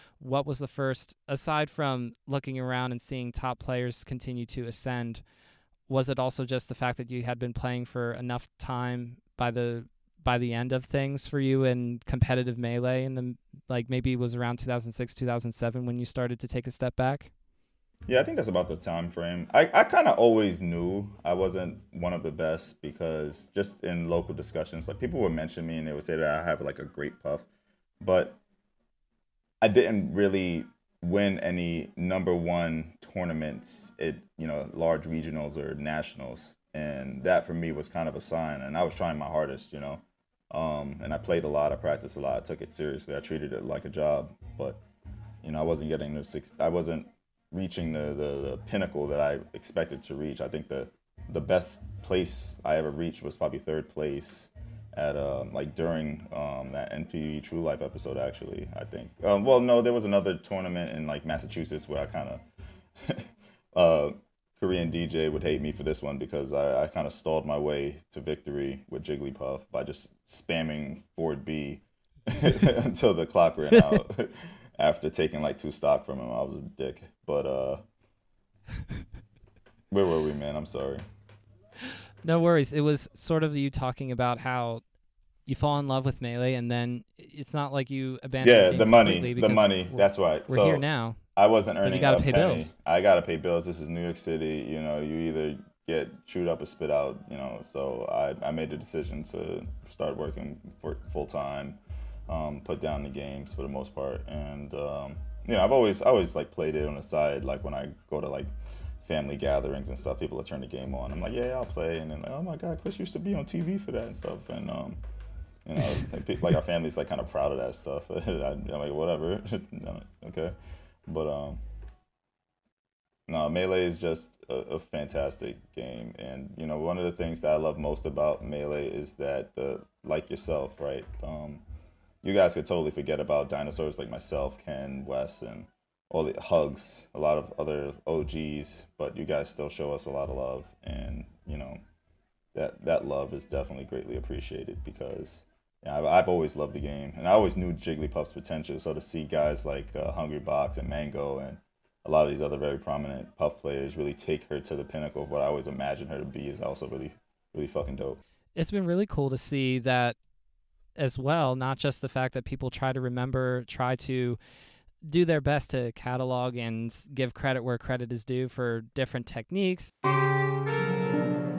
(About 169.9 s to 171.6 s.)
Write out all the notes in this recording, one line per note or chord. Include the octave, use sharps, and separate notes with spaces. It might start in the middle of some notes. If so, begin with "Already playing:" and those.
C#3 G4 C6
B2 F3 F#3 A4 A#4
D4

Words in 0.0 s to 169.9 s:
what was the first aside from looking around and seeing top players continue to ascend, was it also just the fact that you had been playing for enough time by the by the end of things for you in competitive melee in the like maybe it was around 2006 2007 when you started to take a step back yeah, I think that's about the time frame. I, I kind of always knew I wasn't one of the best because just in local discussions, like people would mention me and they would say that I have like a great puff, but I didn't really win any number one tournaments at you know large regionals or nationals, and that for me was kind of a sign. And I was trying my hardest, you know, um, and I played a lot, I practiced a lot, I took it seriously, I treated it like a job, but you know I wasn't getting the six, I wasn't reaching the, the, the pinnacle that I expected to reach. I think the the best place I ever reached was probably third place at uh, like during um, that MTV True Life episode. Actually, I think. Um, well, no, there was another tournament in like Massachusetts where I kind of uh, Korean DJ would hate me for this one because I, I kind of stalled my way to victory with Jigglypuff by just spamming forward B until the clock ran out after taking like two stock from him. I was a dick. But uh where were we, man? I'm sorry. No worries. It was sort of you talking about how you fall in love with melee, and then it's not like you abandon. Yeah, the, the money, the money. That's right. We're so here now. I wasn't earning. you gotta a pay penny. bills. I gotta pay bills. This is New York City. You know, you either get chewed up or spit out. You know, so I, I made the decision to start working for full time, um, put down the games for the most part, and um, you know, I've always I always like played it on the side. Like when I go to like family gatherings and stuff, people will turn the game on. I'm like, yeah, I'll play, and then like, oh my god, Chris used to be on TV for that and stuff, and um, you know, like, like our family's like kind of proud of that stuff. I, am like, whatever, okay, but um, no, melee is just a, a fantastic game, and you know, one of the things that I love most about melee is that the like yourself, right? Um, you guys could totally forget about dinosaurs like myself, Ken, Wes, and all the hugs, a lot of other OGs, but you guys still show us a lot of love, and you know that that love is definitely greatly appreciated because yeah, I've, always loved the game, and I always knew Jigglypuff's potential. So to see guys like uh, Hungrybox and Mango and a lot of these other very prominent Puff players really take her to the pinnacle of what I always imagined her to be is also really, really fucking dope. It's been really cool to see that as well, not just the fact that people try to remember, try to do their best to catalog and give credit where credit is due for different techniques